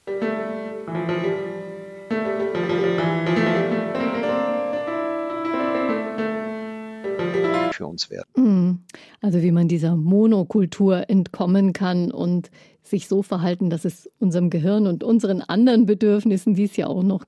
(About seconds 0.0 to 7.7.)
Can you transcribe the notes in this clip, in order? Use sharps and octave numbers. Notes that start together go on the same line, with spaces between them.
G3
A3
E3
F3
F3
G3
A3
G3
G3
F3
G3
F3
G3
F3
E3
F3
A3
F3
G3
A3
C4
A#3
A#3
D4
C4
D4
E4
E4
E4
C4
D4
C4
A3
A3
G3
F3
G3
E4
F4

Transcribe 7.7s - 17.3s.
für uns werden. Mhm. Also wie man dieser Monokultur entkommen kann und sich so verhalten, dass es unserem Gehirn und unseren anderen Bedürfnissen, die es ja auch noch